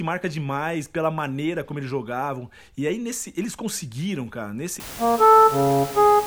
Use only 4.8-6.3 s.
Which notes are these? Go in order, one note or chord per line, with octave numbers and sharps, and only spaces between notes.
A#3
A4
C#3
G#4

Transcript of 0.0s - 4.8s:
marca demais pela maneira como eles jogavam. E aí nesse, eles conseguiram, cara, nesse